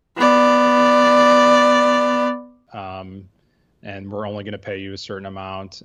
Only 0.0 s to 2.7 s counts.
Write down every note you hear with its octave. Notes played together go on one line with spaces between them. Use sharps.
B3 D5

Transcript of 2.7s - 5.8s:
Um, and we're only going to pay you a certain amount.